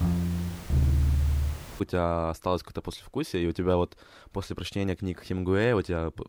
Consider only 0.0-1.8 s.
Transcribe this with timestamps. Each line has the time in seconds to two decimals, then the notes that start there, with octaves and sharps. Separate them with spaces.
0.01 F2
0.70 D1 C3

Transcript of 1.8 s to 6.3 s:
у тебя осталось какое-то послевкусие, и у тебя вот после прочтения книг Хемингуэя у тебя